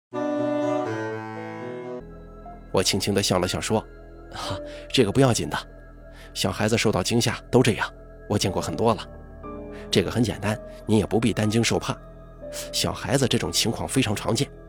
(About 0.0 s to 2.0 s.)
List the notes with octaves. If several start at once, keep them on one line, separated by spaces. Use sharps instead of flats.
B2 D4
B2
B2
A2
A2
E3
B2
B2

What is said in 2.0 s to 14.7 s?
我轻轻地笑了笑说：“哈，这个不要紧的，小孩子受到惊吓都这样，我见过很多了。这个很简单，你也不必担惊受怕。小孩子这种情况非常常见，